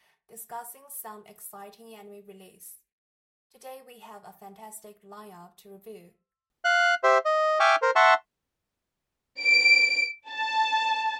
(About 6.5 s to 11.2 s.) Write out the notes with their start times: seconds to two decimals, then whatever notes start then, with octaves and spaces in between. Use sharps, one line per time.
6.65 F5 F#6
7.04 G4 C5 E5
7.25 D#5
7.60 E5 G5 G#5 C#6 D6 F6
7.82 A#4 C5
7.96 E5 F#5 A5 C6 C#6
9.41 D7
10.30 A5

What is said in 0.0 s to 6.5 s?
discussing some exciting anime release. Today we have a fantastic lineup to review.